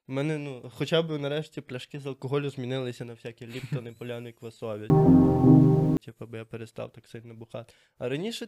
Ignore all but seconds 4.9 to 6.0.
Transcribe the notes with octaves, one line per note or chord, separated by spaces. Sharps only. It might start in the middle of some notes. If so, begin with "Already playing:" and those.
Already playing: F2 C3 D#3
F2
C3 D#3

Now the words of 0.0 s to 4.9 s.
мене, ну, хоча б нарешті пляшки з алкоголю змінилися на всякі ліптони, поляни, квасові,